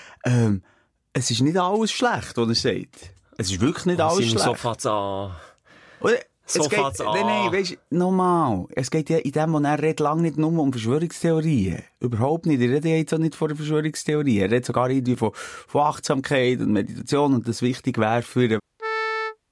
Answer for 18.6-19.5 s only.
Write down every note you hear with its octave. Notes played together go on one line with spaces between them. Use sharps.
A4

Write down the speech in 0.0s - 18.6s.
ähm, es ist nicht alles schlecht, was er sagt. Es ist wirklich nicht alles Simon schlecht. Sofa an. Oder? So es geht. Nein, nein, weisst, nochmal. Es geht ja in dem, wo er redet, lang nicht nur um Verschwörungstheorien. Überhaupt nicht. Er redet ja jetzt auch nicht von einer Verschwörungstheorie. Er redet sogar irgendwie von, von Achtsamkeit und Meditation und das wichtig wäre für den